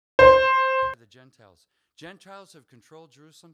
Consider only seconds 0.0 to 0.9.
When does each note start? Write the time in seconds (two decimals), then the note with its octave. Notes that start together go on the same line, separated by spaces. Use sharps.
0.19 C5